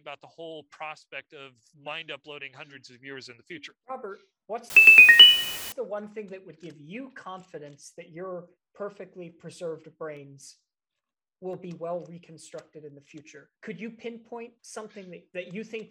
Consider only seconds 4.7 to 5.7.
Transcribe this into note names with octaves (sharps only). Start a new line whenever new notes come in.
E7
E7
D#7
A#6
F#7